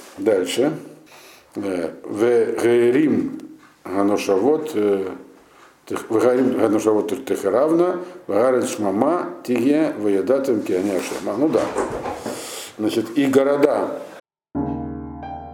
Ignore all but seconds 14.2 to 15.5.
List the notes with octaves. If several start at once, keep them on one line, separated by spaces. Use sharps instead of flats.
D#2 C#3 G#3
G5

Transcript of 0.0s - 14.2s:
дальше. Э, в Рим Ганошавод э, Вагарим Ганушавот Техеравна, Вагарин Шмама, Тиге, Ваядатым, Кианяшема. Ну да. Значит, и города,